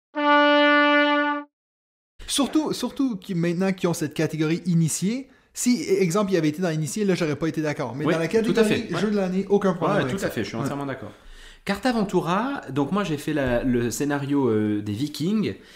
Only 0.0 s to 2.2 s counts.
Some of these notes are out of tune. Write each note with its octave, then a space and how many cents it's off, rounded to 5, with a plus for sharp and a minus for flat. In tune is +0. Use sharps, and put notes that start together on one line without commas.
D4 -10